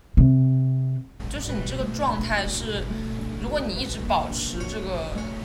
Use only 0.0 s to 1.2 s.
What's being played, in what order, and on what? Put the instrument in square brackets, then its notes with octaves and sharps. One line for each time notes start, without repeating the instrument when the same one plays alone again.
[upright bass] C3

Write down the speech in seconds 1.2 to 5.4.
就是你这个状态是，如果你一直保持这个